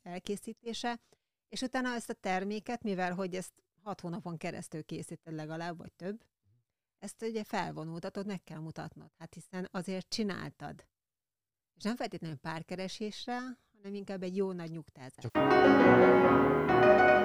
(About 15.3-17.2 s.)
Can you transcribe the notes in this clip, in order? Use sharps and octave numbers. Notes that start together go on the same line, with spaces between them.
C#2 C#3 D#4
F#4
C#4
B1 B2 B3
C#4
D#2 C#3
C#2 B2 F#4
D#5
F#5
D#5